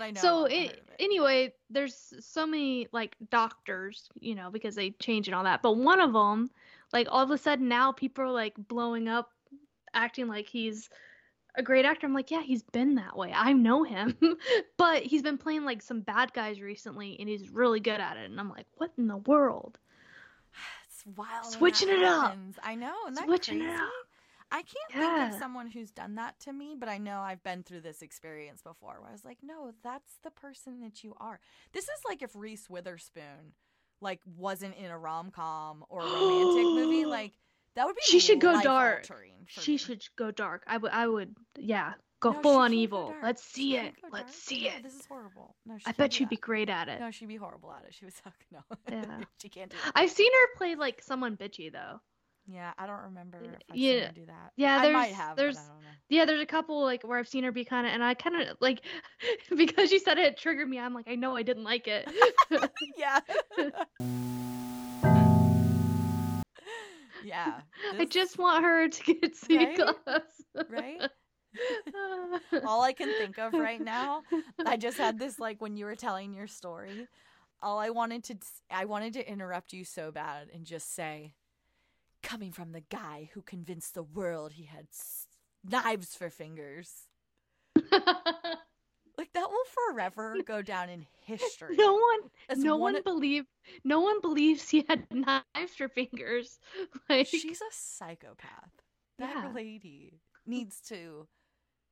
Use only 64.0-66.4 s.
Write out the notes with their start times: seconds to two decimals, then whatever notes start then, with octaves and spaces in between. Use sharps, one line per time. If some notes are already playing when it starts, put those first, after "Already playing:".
Already playing: B2
65.03 G2 B2 E3 A3